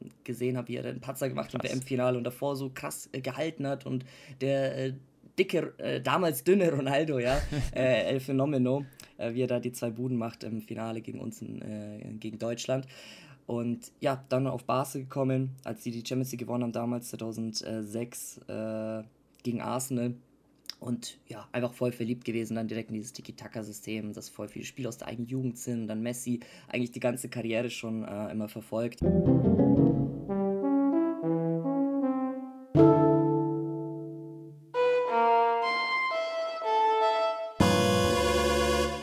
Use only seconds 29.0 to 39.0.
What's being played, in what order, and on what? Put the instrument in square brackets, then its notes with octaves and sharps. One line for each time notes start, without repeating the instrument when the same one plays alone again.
[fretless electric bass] E2 F3 G3
C3 E3 F3 C4
F#2 G3 A3 A#3
C3 G#3 B3 C#4
C#3 E3 A#3
A1
[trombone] G3
C#4
E4
E3
C#4
C4
[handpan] D3 E4 A4
[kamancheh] B4
A#3
C6
E5
A4
E5
[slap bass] G2 A#2 F3 [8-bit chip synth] F4 B4 C#5
[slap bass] D2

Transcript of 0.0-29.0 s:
gesehen habe, wie er den Patzer gemacht hat im WM-Finale und davor so krass äh, gehalten hat und der dicke, äh, damals dünne Ronaldo, ja, äh, El Fenomeno, äh, wie er da die zwei Buden macht im Finale gegen uns, in, äh, gegen Deutschland. Und ja, dann auf Barca gekommen, als sie die Champions League gewonnen haben, damals 2006 äh, gegen Arsenal. Und ja, einfach voll verliebt gewesen, dann direkt in dieses Tiki-Taka-System, das voll viele Spiele aus der eigenen Jugend sind. Dann Messi, eigentlich die ganze Karriere schon äh, immer verfolgt.